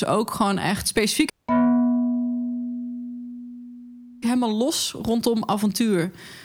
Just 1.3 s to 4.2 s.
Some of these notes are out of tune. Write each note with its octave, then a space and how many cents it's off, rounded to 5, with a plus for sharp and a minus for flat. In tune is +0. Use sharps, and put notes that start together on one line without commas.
B3 -25 E5 -35 B5 +0